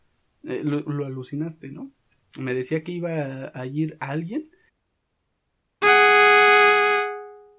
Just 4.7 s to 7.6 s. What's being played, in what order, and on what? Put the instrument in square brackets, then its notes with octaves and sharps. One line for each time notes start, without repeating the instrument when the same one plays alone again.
[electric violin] G#4 F#5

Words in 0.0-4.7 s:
eh, lo, alucinaste, ¿no? Me decía que iba a, ir alguien